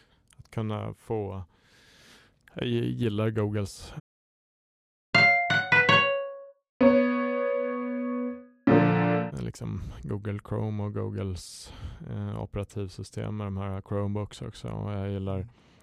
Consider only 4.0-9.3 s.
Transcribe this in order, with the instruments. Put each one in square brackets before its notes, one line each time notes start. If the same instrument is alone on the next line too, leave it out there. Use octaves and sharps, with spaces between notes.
[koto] F5
F#5
B4
C#5
[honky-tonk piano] B3 C#5
A#2 D3 F3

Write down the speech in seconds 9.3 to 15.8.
liksom Google Chrome och Googles eh, operativsystem med de här Chromebooks också och jag gillar